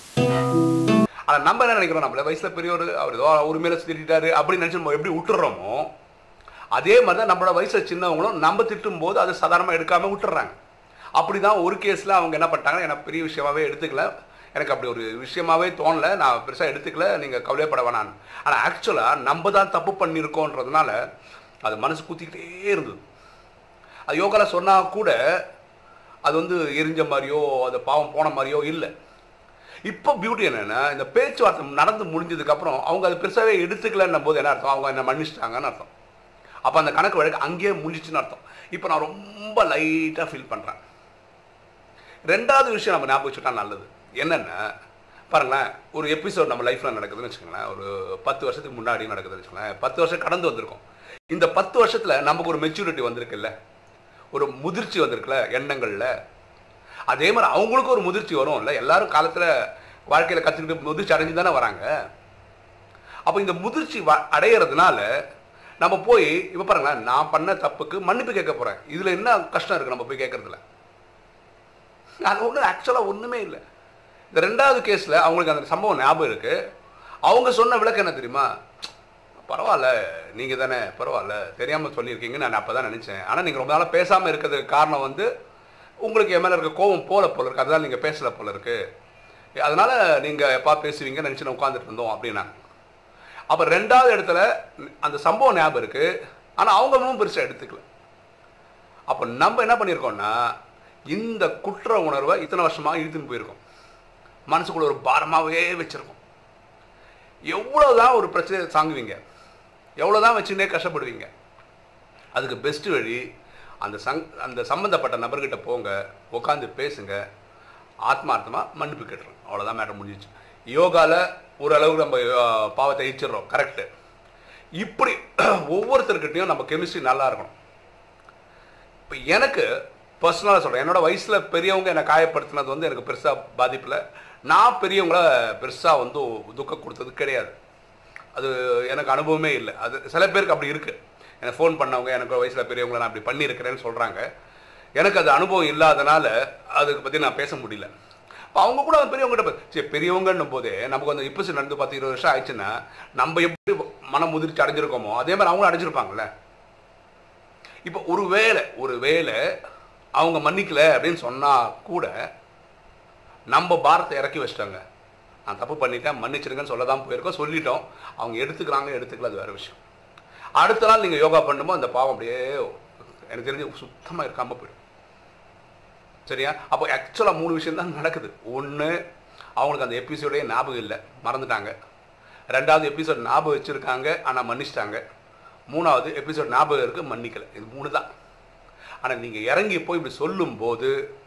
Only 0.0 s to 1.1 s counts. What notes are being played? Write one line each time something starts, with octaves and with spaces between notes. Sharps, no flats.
C3 B3
E3
G3 A3